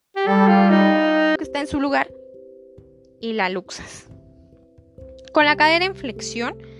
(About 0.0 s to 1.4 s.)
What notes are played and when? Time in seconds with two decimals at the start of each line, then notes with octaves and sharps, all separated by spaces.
0.16 G4
0.27 G3 A4
0.48 F4
0.70 D#4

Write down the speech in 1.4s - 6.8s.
que está en su lugar y la luxas. Con la cadera en flexión